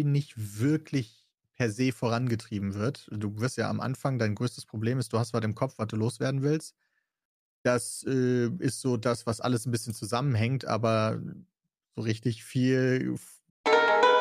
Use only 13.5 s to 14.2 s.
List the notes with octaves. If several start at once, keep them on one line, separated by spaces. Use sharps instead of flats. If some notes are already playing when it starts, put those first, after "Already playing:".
B2 A4
A#4
G#3
B4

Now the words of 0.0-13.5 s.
nicht wirklich per se vorangetrieben wird. Du wirst ja am Anfang, dein größtes Problem ist, du hast was im Kopf, was du loswerden willst. Das äh, ist so das, was alles ein bisschen zusammenhängt, aber so richtig viel